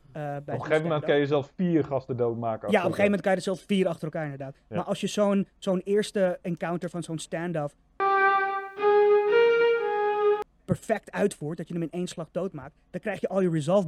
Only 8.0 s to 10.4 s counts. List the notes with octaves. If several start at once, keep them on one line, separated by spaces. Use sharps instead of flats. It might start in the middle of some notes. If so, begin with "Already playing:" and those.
Already playing: G4
G#4
A#4
G#4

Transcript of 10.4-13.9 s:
perfect uitvoert, dat je hem in één slag doodmaakt, dan krijg je al je resolve